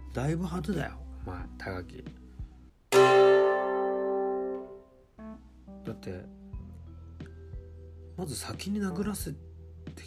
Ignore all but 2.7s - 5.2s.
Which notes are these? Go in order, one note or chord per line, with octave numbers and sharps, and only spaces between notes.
C3 G3 A4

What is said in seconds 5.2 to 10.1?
だってまず先に殴らせて